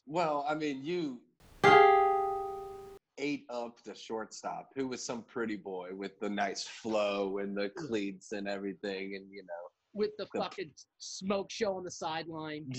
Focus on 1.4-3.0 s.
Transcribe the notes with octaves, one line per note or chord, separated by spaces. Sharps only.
G4 G#4 F5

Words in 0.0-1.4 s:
Well, I mean, you